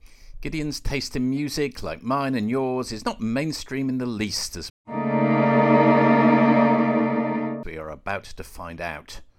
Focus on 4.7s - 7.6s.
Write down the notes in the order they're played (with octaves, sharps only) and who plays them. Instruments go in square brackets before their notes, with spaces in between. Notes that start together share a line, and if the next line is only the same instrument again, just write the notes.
[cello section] C#3 A3 A#3 D#4 D5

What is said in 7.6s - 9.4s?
we are about to find out,